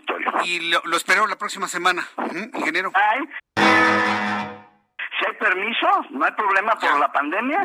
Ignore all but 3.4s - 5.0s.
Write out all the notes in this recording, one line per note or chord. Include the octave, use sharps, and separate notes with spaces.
G2 G#3 B3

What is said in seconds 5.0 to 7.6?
si hay permiso, no hay problema por la pandemia.